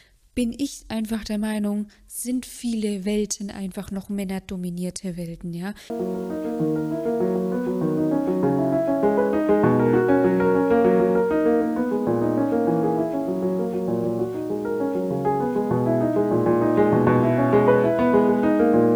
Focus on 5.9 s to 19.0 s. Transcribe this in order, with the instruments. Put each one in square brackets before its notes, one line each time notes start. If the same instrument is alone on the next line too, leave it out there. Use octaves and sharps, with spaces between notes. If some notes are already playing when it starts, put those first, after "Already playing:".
Already playing: [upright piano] A#3 E4
F#3
A#4
D#4
A#3
D#3
A#4
E4
A#3
F#3
F#3
B3
F#3
D#3
D#4
C#4
F#3
C#3
E4
E4
C#4
G#3
B4
D#4
G#3
B2
A#4
F#4
C#4
F#3
A#4
C#4
A#3
F#3
F#3
A#4
D#4
A#3
A#3
B3
G#3
A#2
D#4
C#4
A#3
E3
G#4
E4
C#4
F#3
F#3
A#3
F#3
A#2
A#2
F#4
D#4
G#3
A#4
C#4
F#3
C#3
G#4
B3
G#3
B2
E4
D#4
G#3
A#2
A#2
D#4
G#3
B2
B2
E4
C#4
G#3
B4
E4
B3
G#3
G#3
D#4
A#3
A#2